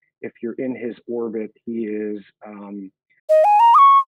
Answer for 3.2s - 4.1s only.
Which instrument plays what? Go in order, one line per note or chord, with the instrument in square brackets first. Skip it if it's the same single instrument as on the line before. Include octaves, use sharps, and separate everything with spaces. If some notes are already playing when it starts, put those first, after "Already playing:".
[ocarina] D#5
G#5
A#5
D#6
C#6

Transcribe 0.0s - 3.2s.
if you're in his orbit, he is, um,